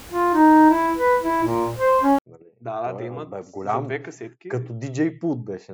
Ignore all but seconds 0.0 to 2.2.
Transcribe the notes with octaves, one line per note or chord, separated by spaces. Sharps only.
F4
D#4
E4
B4
E4
A#2
C5
C#4